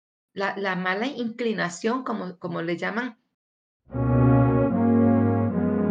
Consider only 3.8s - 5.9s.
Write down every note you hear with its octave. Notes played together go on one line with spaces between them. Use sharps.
C#2 B2 A#3 C#4
G#2 F#3 A#3 C#4
F#2 F3 G#3 B3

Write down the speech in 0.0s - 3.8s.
La, la mala inclinación, como, como le llaman,